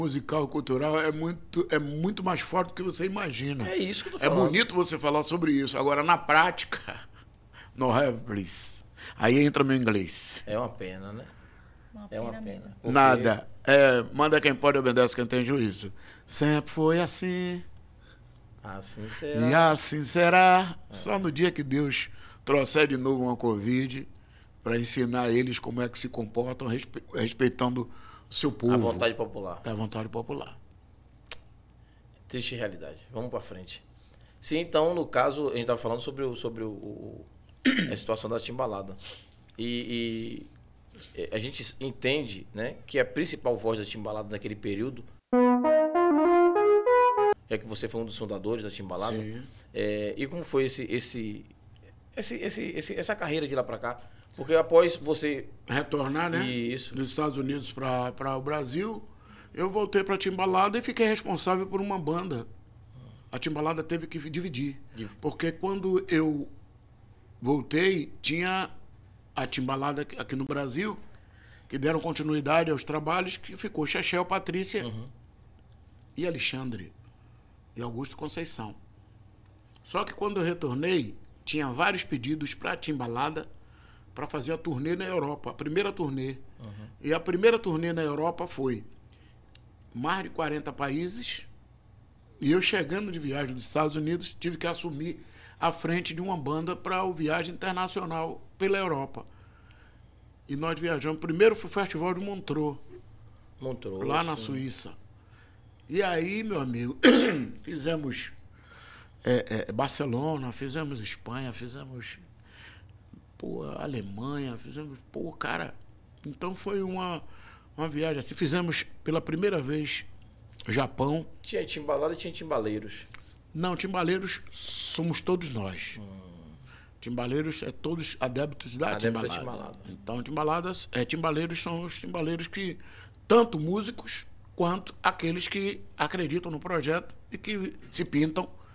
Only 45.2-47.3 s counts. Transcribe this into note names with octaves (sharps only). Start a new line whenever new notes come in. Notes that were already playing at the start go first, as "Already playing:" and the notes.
B3
D#4
F4
D4
D#4
F4
G#4
B4
G#4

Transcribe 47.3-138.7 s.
já que você foi um dos fundadores da timbalada, Sim. é, e como foi esse, esse, esse, esse, essa carreira de lá pra cá? Porque após você. Retornar, né? Isso. Dos Estados Unidos para o Brasil, eu voltei para Timbalada e fiquei responsável por uma banda. A Timbalada teve que dividir. Div- Porque quando eu voltei, tinha a Timbalada aqui- no Brasil, que deram continuidade aos trabalhos, que ficou Chechel, Patrícia e Alexandre. E Augusto Conceição. Só que quando eu retornei, tinha vários pedidos para a Timbalada para fazer a turnê na Europa, a primeira turnê. E a primeira turnê na Europa foi mais de 40 países. E eu chegando de viagem dos Estados Unidos, tive que assumir a frente de uma banda para o viagem internacional pela Europa. E nós viajamos. Primeiro foi o Festival de Montreux, Montreux. lá na Suíça. E aí, meu amigo, fizemos é, é, Barcelona, fizemos Espanha, fizemos pô, Alemanha, fizemos, pô, cara. Então foi uma, uma viagem assim. Fizemos pela primeira vez Japão. Tinha timbalada e tinha timbaleiros. Não, timbaleiros somos todos nós. Timbaleiros é todos adeptos da Adeptos da timbalada. timbalada. Então, timbaladas, é, timbaleiros são os timbaleiros que, tanto músicos, quanto aqueles que acreditam no projeto e que se pintam,